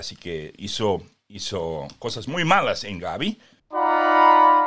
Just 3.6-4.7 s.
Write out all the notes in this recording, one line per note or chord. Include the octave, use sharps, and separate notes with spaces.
D#4 F4 D5 F#5 A#5 B5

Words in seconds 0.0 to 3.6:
Así que hizo, hizo cosas muy malas en Gaby